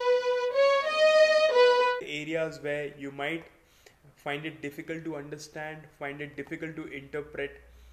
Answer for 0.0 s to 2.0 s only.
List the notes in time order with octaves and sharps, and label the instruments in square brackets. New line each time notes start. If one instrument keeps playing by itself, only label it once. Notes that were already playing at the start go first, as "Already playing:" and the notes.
Already playing: [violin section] B4
C#5
D#5
B4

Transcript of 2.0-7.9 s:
areas where you might find it difficult to understand, find it difficult to interpret,